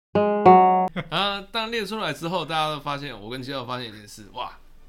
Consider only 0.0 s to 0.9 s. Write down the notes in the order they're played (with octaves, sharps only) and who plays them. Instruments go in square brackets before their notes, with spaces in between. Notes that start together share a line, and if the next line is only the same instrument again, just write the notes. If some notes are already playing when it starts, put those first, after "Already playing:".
[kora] G#3
F#3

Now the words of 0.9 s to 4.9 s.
啊。当列出来之后，大家都发现，我跟七号发现一件事，哇，